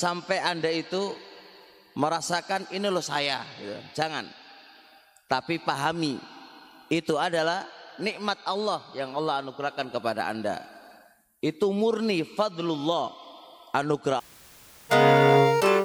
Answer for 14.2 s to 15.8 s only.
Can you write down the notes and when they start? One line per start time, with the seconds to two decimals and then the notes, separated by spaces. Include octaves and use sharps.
14.91 C#3 G#3 B3 A#4 F5
15.62 F#3 G3 F4 A4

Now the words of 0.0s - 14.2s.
sampai Anda itu merasakan ini loh saya, gitu. jangan. Tapi pahami itu adalah nikmat Allah yang Allah anugerahkan kepada Anda. Itu murni fadlullah, anugerah